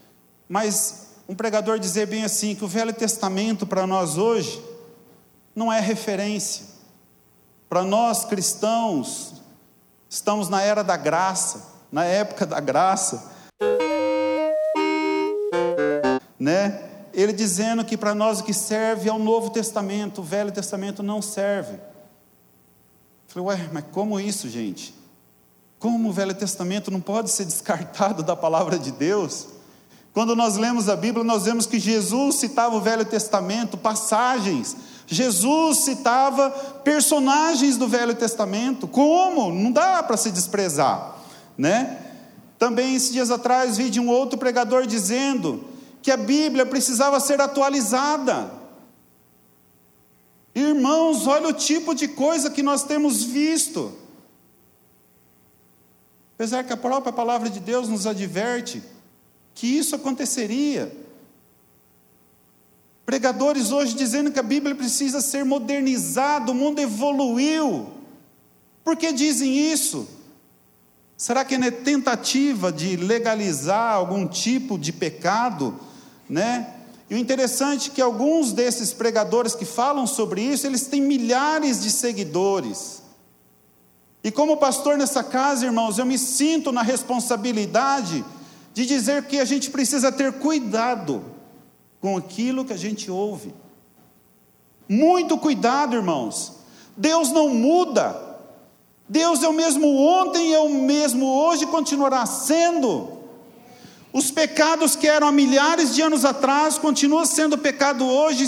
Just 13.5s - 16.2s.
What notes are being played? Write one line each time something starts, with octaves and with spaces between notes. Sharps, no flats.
G#3 B4
D#4
D5
C5
D#5
D#4 G4
G4
G#4
F3 B4
C5
D3
D5
C3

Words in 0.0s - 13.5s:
mas um pregador dizer bem assim: que o Velho Testamento para nós hoje não é referência. Para nós cristãos, estamos na era da graça, na época da graça,